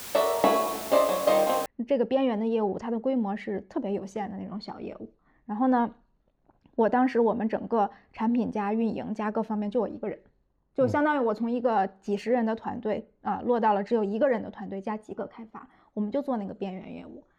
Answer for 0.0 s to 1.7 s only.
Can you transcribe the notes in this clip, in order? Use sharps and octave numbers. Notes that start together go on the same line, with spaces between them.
F#4 A4 A#4 D5 E5
A3 E4 F#4 B5
E4 C5 D5 D#5
F#3
D#3 G3 F4 C5 D#5
F3 C4